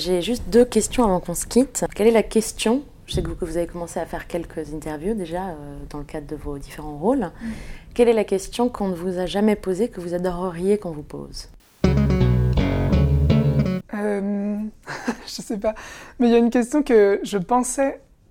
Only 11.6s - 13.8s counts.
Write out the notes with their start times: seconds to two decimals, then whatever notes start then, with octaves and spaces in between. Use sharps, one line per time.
11.84 C#2 C#3 F#3
11.97 G#3
12.10 F#3
12.20 B1 B2
12.56 F#1 F#2 C#3
12.92 D2 C#3 F#3
13.29 D2 C#3 A3
13.59 G#3
13.65 F#3